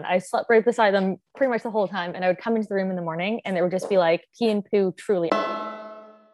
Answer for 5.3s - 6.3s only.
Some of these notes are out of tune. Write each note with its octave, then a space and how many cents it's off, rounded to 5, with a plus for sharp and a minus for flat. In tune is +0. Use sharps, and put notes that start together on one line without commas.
A3 -35 E5 +10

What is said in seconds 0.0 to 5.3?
I slept right beside them pretty much the whole time and i would come into the room in the morning and there would just be like pee and poo truly